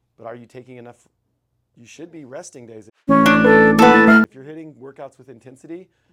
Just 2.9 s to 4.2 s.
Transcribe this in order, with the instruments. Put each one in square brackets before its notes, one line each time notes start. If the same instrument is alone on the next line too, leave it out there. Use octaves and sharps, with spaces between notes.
[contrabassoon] A1 [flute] C#4
[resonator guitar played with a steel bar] D4
[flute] A4 [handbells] B4
[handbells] A#3 E4 F#5 [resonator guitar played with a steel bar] A4 B4 [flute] A5
[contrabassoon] A2 [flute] A6
[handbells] A3 E5 C7 [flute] F6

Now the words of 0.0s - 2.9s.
but are you taking enough? You should be resting days.